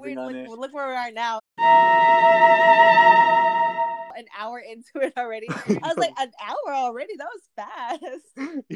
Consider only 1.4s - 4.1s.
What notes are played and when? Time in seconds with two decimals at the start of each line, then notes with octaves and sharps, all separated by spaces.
1.60 E5 A#5